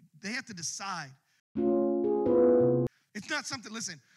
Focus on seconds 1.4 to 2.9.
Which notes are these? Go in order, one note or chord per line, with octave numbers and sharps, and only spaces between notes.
A3 C#4 F4
G#4
B3 E4 F4 B4 C5
C3